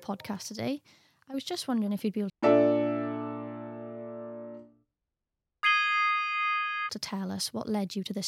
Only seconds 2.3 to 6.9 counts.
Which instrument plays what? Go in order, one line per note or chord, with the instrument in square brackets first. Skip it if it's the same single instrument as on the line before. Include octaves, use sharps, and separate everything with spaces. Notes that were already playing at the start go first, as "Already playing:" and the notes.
[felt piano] A#2 D4 A4 D5 E5
[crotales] D#6 G#6 C7 D#7 F#7 G7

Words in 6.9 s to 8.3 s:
to tell us what led you to this